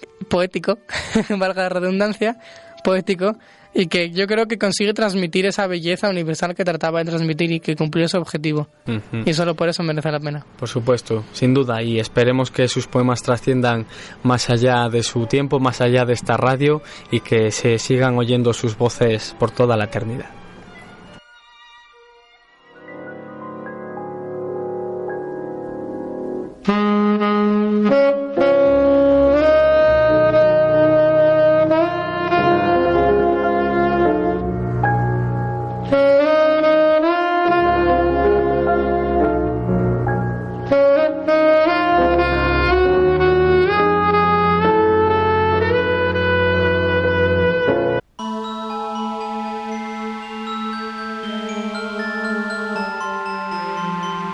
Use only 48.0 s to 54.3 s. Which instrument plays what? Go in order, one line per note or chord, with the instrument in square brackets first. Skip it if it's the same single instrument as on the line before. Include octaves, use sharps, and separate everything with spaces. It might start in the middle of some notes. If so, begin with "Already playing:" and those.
[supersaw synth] A3 [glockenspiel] B5
[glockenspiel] E6
G#5
B5
G#5
G#5
C7
E6
F7
E6
G6
G6
[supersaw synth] G#3 [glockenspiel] G7
[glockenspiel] D7
F6
A6
F6
F6
[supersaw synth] G3 [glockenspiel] A5
[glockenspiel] C6
A5
[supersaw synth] F3 [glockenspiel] A5
[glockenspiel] C6
C6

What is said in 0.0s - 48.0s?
poético, valga la redundancia, poético, y que yo creo que consigue transmitir esa belleza universal que trataba de transmitir y que cumplió su objetivo. Y solo por eso merece la pena. Por supuesto, sin duda, y esperemos que sus poemas trasciendan más allá de su tiempo, más allá de esta radio y que se sigan oyendo sus voces por toda la eternidad.